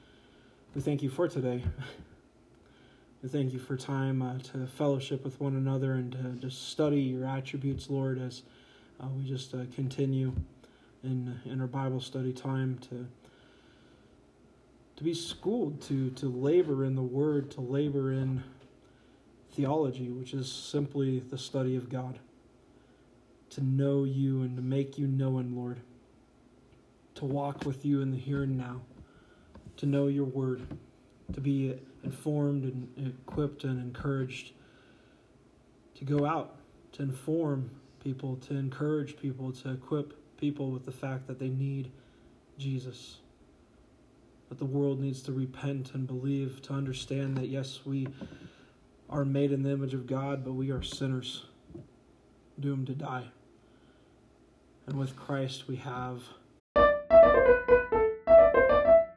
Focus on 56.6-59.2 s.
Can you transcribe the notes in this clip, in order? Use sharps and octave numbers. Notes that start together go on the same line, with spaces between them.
D5
E5
D5
C5
B4
B4
A4
E5
D5
C5
D5
E5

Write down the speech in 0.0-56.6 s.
We thank you for today. Thank you for time uh, to fellowship with one another and to just study your attributes, Lord, as uh, we just uh, continue in in our Bible study time to to be schooled, to to labor in the Word, to labor in theology, which is simply the study of God. To know you and to make you known, Lord. To walk with you in the here and now. To know your Word. To be informed and equipped and encouraged. To go out, to inform people, to encourage people, to equip people with the fact that they need Jesus. That the world needs to repent and believe, to understand that, yes, we are made in the image of God, but we are sinners, doomed to die. And with Christ, we have